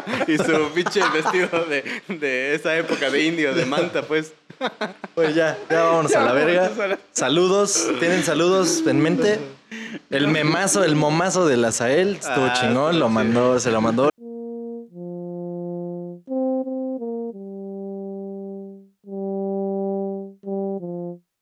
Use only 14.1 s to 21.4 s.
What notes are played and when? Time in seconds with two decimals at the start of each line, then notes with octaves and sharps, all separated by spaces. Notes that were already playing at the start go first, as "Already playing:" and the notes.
14.20 A#3
14.90 F3
16.29 C4
16.64 C4
16.99 A#3
17.33 G3
19.07 G3
20.46 G3
20.80 F3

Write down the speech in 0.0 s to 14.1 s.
Y su pinche vestido de, de esa época de indio, de manta, pues. Pues ya, ya vámonos Ya a la verga. vámonos a la- Saludos, ¿tienen saludos en mente? El memazo, el momazo de la Sael estuvo Ah, chingón, lo mandó, se lo mandó,